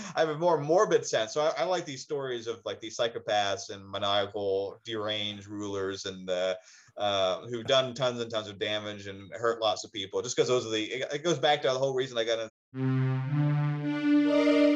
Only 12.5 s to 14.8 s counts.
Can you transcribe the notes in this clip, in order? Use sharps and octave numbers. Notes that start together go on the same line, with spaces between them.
C3
D3
D4
D4 A#4 D5 D#5 C7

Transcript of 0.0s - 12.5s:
I have a more morbid sense. So I, I, like these stories of like these psychopaths and maniacal, deranged rulers and uh, uh, who've done tons and tons of damage and hurt lots of people. Just because those are the, it, goes back to the whole reason I got into